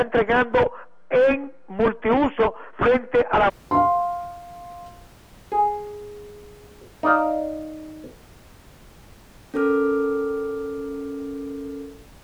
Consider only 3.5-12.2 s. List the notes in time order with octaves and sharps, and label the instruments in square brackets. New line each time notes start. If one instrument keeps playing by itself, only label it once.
[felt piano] F5 C6
[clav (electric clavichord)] G#4
D#4 D5 F5
[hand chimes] C#4 A4 A#4 D6 F6